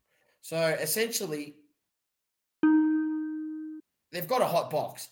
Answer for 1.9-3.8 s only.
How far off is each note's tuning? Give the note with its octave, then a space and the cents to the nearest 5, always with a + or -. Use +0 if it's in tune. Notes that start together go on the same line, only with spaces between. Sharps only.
D#4 +0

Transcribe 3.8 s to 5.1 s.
they've got a hot box,